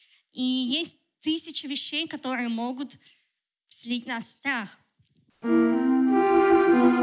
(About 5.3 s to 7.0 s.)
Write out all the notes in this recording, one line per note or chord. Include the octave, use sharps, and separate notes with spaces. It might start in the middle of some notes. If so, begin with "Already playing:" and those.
A#3 E4
C4
F4 G4
B3 F4